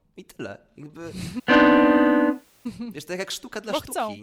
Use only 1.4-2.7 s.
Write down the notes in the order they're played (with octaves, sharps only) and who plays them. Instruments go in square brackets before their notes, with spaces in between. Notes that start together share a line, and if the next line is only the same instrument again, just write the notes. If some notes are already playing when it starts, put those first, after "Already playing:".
[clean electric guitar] B3 C4 D4 D#4